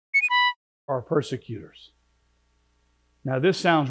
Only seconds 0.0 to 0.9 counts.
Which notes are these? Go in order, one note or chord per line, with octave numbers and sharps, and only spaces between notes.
C#7
D#7
B5